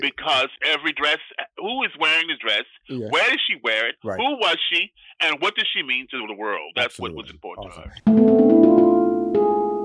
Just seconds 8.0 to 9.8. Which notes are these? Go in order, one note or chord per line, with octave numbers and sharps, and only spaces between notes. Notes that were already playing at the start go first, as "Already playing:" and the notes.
A3
B3
C4
D4
E4
F4
F4
G#4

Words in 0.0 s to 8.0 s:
because every dress, who is wearing the dress, Yeah. where did she wear it, Right. who was she, and what does she mean to the world? That's what was important to her.